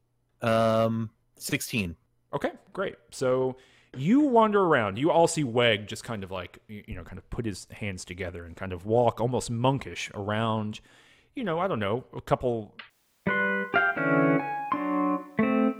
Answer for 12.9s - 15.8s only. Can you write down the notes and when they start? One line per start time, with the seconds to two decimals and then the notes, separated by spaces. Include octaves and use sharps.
13.27 G3 B4 C6
13.74 G4 F5 G5
13.96 D3 E3 C#4 F6
14.40 G#5
14.72 F#3 D4 C6
15.39 A3 C4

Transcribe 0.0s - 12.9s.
Um, sixteen. Okay, great. So you wander around. You all see Weg just kind of like you know, kind of put his hands together and kind of walk almost monkish around. You know, I don't know, a couple.